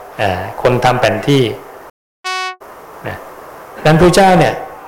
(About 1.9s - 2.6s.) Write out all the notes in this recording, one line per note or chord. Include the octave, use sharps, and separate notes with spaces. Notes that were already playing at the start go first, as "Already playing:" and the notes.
F#4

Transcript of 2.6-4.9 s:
นะนั้นพระเจ้าเนี่ย